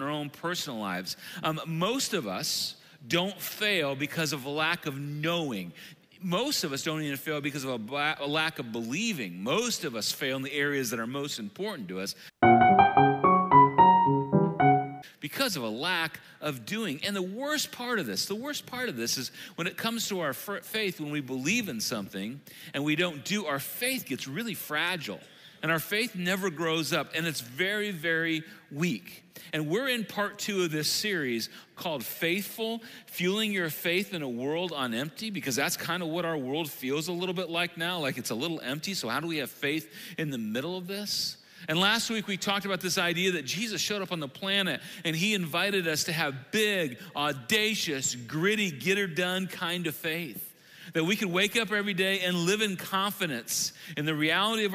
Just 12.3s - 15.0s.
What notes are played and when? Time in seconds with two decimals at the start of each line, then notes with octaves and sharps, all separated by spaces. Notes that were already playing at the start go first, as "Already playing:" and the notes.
12.42 A#2 F#5
12.61 F#5
12.69 G3
12.79 G5
12.97 C#3 G5
13.23 F#3 C#6
13.51 C#3 B5
13.78 F#3 A#5
14.05 C#3
14.32 E3 G3
14.60 C#3 F#5